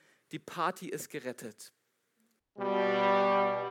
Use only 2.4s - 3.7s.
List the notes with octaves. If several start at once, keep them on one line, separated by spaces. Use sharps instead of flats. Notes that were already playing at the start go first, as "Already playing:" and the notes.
B2 G3